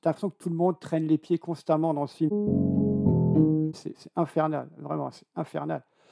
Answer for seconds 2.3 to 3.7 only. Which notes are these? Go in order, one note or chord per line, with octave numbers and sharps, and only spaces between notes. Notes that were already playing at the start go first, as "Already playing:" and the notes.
Already playing: G#3
F#1
G#3
E1
D#3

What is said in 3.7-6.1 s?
C'est, infernal, vraiment, c'est infernal.